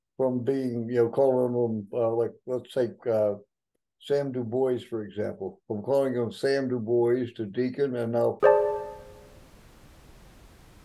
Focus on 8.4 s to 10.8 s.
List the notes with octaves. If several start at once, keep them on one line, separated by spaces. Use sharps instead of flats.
G#4 C5 D5 A5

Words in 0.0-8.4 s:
from being, you know, calling them uh, like let's say uh, Sam Du Bois, for example, from calling him Sam Du Bois to deacon and now